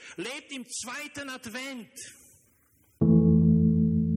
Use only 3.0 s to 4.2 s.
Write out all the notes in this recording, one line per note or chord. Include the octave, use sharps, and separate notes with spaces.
F2 E3 A3